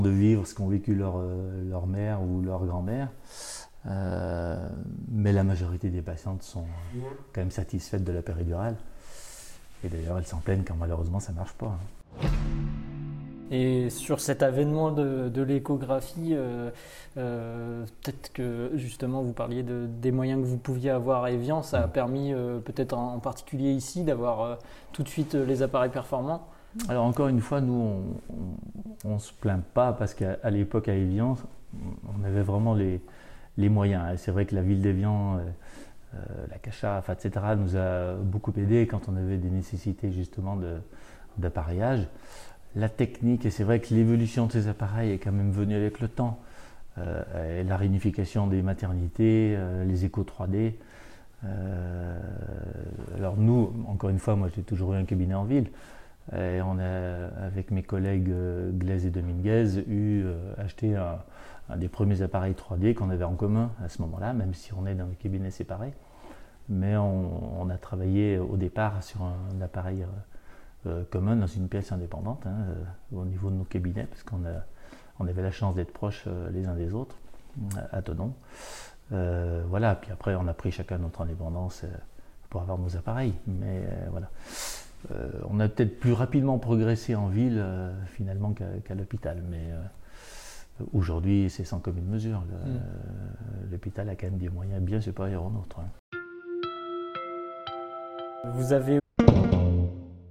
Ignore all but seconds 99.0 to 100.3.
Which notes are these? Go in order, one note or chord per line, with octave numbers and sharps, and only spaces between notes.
A#3
G#2
F#2
A#3
F2